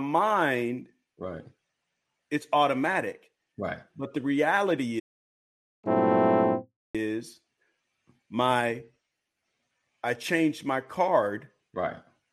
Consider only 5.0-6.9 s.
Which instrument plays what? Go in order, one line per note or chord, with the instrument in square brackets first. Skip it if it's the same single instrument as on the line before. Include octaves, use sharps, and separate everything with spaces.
[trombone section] G2 A#2 F#3 A3 C4 E4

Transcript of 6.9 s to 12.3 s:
is my I changed my card Right.